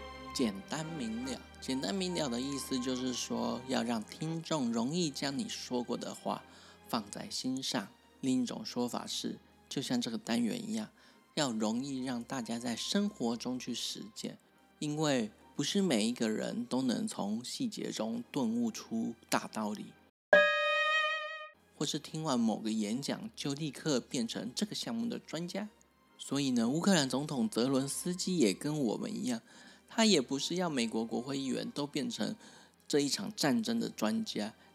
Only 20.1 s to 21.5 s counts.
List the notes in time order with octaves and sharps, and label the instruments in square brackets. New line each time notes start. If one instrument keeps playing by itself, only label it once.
[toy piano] D5 [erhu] D#5